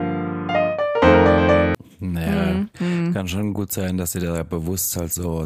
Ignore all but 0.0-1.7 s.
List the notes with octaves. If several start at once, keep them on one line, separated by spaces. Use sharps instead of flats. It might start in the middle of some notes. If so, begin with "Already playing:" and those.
Already playing: G2 D3 F3 A#3 F5
F5
D#5
D5
A#4
F2 D#3 A3 C5
A#4
D5
C5
D5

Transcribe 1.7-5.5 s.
Naja, Mhm. kann schon gut sein, dass sie da bewusst halt so